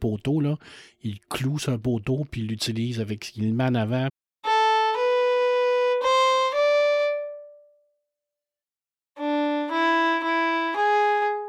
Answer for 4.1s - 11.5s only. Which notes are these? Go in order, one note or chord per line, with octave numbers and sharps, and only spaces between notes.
A4
B4
C5
D5
D4
E4
E4
G#4